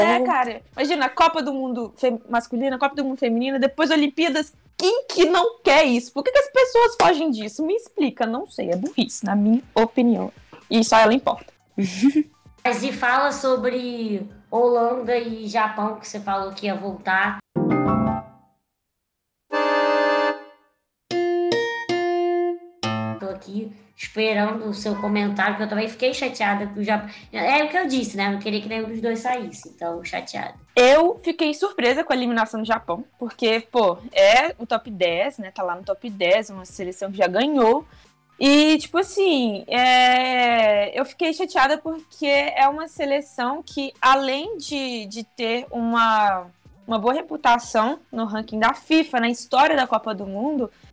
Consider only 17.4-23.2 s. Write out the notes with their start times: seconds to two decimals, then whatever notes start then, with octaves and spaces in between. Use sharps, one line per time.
17.56 D#3 F3 G3 A#3
17.70 C3 D4 G4 G5 D#6 C7
17.85 D2 G2 C3 C#6 E6
18.06 E5 G5 A5
19.52 D4 D#4 G#4 C5 D5 A5
21.11 F4
21.52 A#4
21.89 F4
22.83 A2